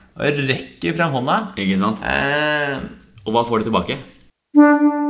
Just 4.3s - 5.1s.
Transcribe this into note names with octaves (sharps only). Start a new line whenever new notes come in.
D4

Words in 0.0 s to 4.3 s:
Og jeg rekker frem hånda. Ikke sant? Eh, Og hva får du tilbake?